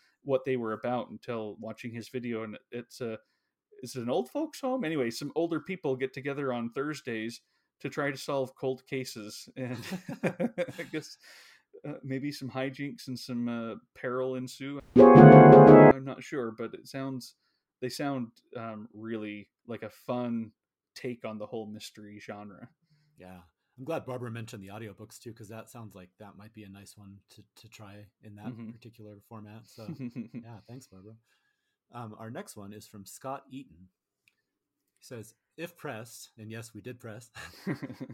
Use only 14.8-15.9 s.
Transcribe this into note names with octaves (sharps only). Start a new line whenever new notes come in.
B3 F4 G4 G#4 C5 C#5
D3 D#3 A3 B3 F4 F#5
C5
G#4 C5
B3 D#4 G#4 E5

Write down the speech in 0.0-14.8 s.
what they were about until watching his video. And it's a, is it an old folks home? Anyway, some older people get together on Thursdays to try to solve cold cases. And I guess uh, maybe some hijinks and some uh, peril ensue.